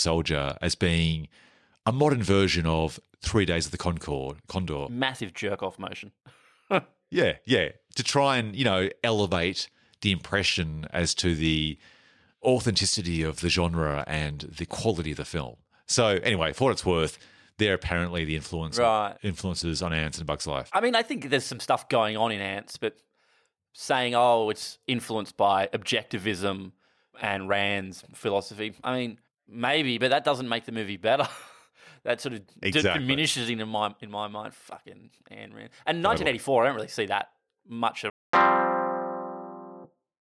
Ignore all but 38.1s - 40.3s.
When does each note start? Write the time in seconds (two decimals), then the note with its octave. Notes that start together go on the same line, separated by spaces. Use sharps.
38.33 F3 G3 C4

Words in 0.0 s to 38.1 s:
Soldier, as being a modern version of Three Days of the Concord, Condor. Massive jerk off motion. Yeah, yeah. To try and, you know, elevate the impression as to the authenticity of the genre and the quality of the film. So anyway, for what it's worth, they're apparently the influence Right. influences on Antz and Bugs Life. I mean, I think there's some stuff going on in Antz, but saying, oh, it's influenced by objectivism and Rand's philosophy, I mean, maybe, but that doesn't make the movie better. that sort of Exactly. diminishes in my in my mind. Fucking Anne Rand. And 1984, I don't really see that much at